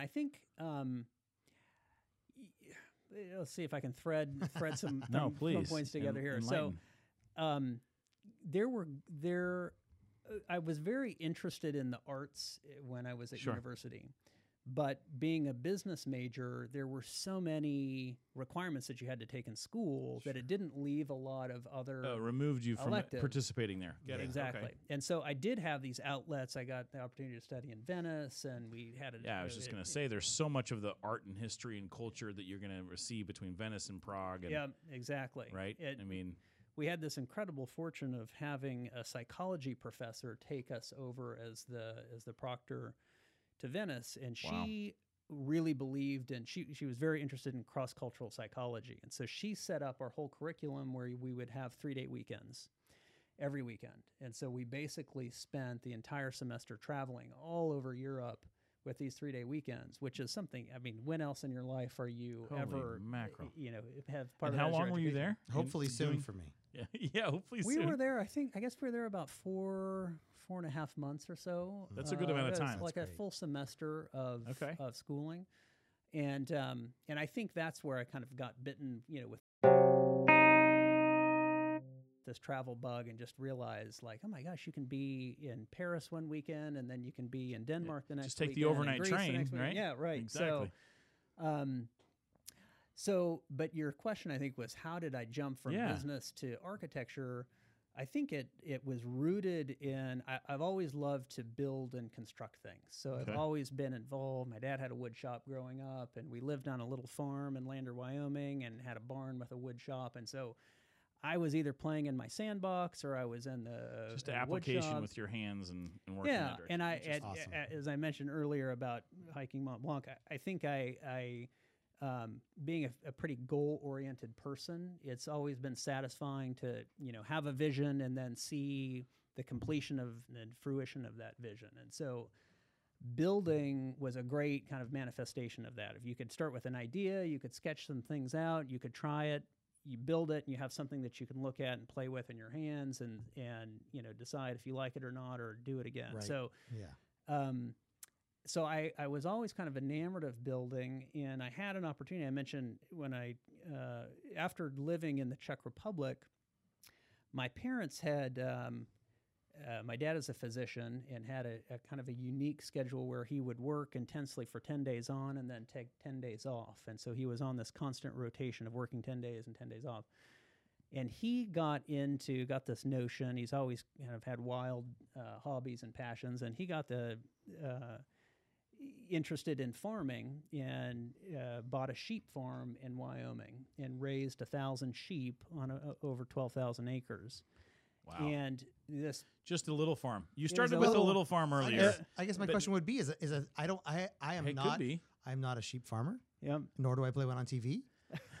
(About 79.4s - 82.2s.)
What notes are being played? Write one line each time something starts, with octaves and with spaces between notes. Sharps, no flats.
C3 F#3
D#4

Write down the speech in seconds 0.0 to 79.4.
I think. Um, y- let's see if I can thread thread some, no, some please points together en- here. So, um, there were there. uh, I was very interested in the arts uh, when I was at Sure. university, but being a business major, there were so many requirements that you had to take in school that it didn't leave a lot of other Uh, removed you from participating there. Get. Exactly. Okay. And so I did have these outlets. I got the opportunity to study in Venice, and we had a Yeah, I was just going to say there's so much of the art and history and culture that you're going to receive between Venice and Prague. And, Yeah, exactly. Right? It- I mean, we had this incredible fortune of having a psychology professor take us over as the as the proctor to Venice, and she really believed and she she was very interested in cross cultural psychology, and so she set up our whole curriculum where we would have three day weekends every weekend, and so we basically spent the entire semester traveling all over Europe. With these three-day weekends, which is something, I mean, when else in your life are you Holy ever, mackerel. you know, have part and of how that as long were you there? Hopefully soon doing- for me. Yeah, yeah, hopefully We soon. were there. I think. I guess we were there about four, four and a half months or so. That's a good amount of time. Like That's a great. full semester of Okay. of schooling, and um, and I think that's where I kind of got bitten, you know, with